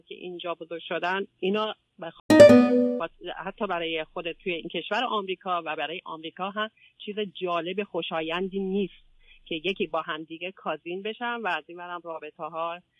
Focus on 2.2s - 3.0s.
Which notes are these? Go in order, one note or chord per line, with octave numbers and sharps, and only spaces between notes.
D#4
D5
B3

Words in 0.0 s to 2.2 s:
که اینجا بزرگ شدن اینا